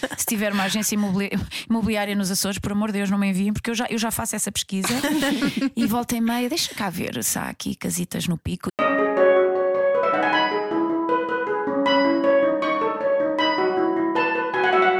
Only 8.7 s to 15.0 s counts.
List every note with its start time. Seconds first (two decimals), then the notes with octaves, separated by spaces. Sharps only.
8.79 C#4 D#5
8.99 G#4
9.17 F#4 C#5
9.36 F#4
9.55 C#5
9.75 C#5
9.95 B4
10.03 E5
10.13 D#4 F#5
10.23 G#5
10.32 D#4 B5
10.51 G#4
10.71 E4
10.90 E4
11.09 B4
11.29 B4
11.47 G#4
11.67 C#4
11.86 C#4 B5
12.05 E4
12.24 C#5
12.43 D#4
12.62 D#4 C#6
12.81 A4
13.01 C#5
13.20 D#4
13.39 D#4 B5
13.58 F#4
13.77 E4
13.97 E4
14.15 B4 A5
14.35 B4
14.54 F#4 G#5
14.64 F#5
14.73 F#4 E5
14.82 F#5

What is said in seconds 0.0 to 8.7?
se tiver uma agência imobili- imobiliária nos Açores, por amor de Deus, não me enviem, porque eu já, eu já faço essa pesquisa e volta e meia, deixa cá ver se há aqui casitas no pico.